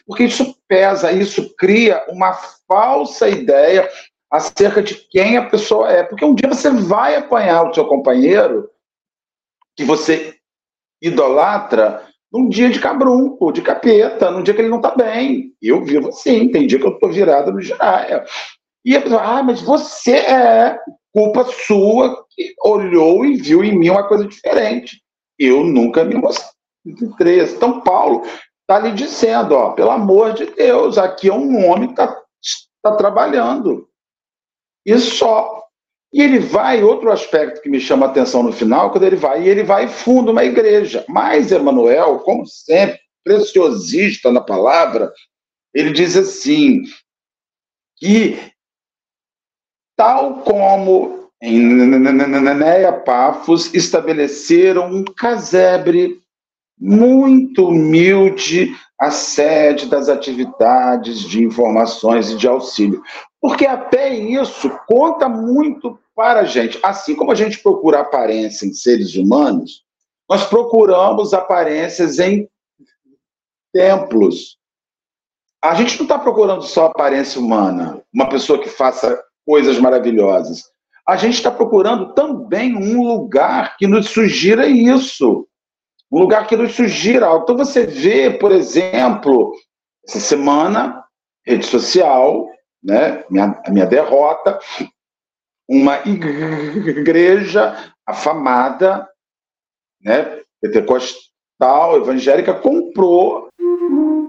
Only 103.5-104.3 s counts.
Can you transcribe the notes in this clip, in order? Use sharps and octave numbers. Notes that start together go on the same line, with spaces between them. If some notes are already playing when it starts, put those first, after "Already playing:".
F4
F4
C#4
D#4